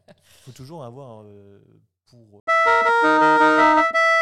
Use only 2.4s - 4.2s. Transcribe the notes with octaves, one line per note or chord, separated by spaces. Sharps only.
E5
A#4
A#4
D#4
A#4
D#4
E5
E5
E5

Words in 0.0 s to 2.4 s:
Il faut toujours avoir euh, pour.